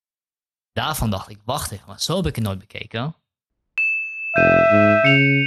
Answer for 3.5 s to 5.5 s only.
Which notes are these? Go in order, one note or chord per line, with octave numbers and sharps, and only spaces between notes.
E7
F1 E5 G6 D#7
G#2
C#3 C#7 F7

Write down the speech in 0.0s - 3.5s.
Daarvan dacht ik, wacht even, maar zo heb ik het nooit bekeken.